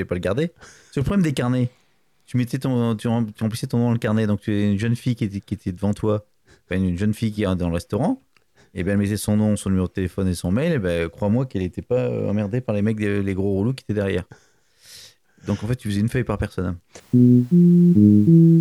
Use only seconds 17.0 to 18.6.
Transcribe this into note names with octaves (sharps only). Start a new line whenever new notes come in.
B2
F3
G#2
E3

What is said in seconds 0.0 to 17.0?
pas le garder. C'est le problème des carnets. Tu mettais ton, tu, rem- tu remplissais ton nom dans le carnet, donc tu as une jeune fille qui était, qui était devant toi, enfin, une jeune fille qui est dans le restaurant, et ben elle mettait son nom, son numéro de téléphone et son mail, et ben crois-moi qu'elle n'était pas emmerdée par les mecs, des- les gros relous qui étaient derrière. Donc en fait, tu faisais une feuille par personne.